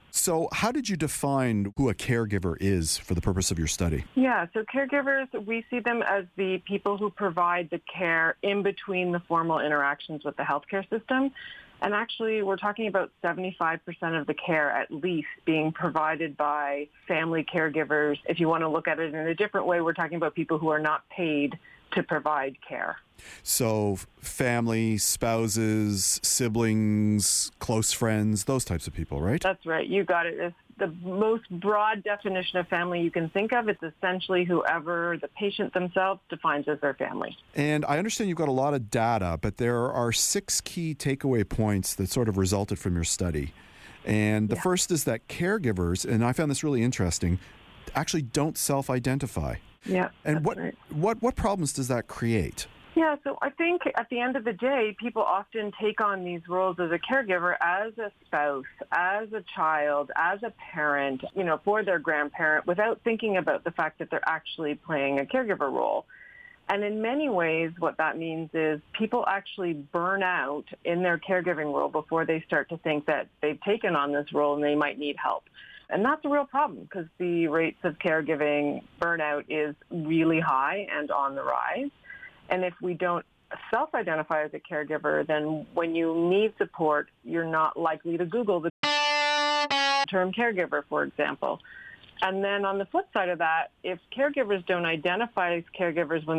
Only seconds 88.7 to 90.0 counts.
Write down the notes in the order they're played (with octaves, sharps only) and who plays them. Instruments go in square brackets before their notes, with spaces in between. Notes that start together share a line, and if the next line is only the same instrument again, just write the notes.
[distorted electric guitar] D4
C#4